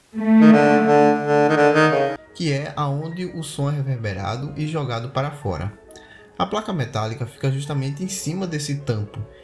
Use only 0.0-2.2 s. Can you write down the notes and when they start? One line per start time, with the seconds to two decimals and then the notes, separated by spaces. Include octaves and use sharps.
0.17 A3
0.41 D#3
0.53 D3
0.87 D3
1.23 D3
1.49 D#3
1.57 D3
1.74 D#3
1.92 C#3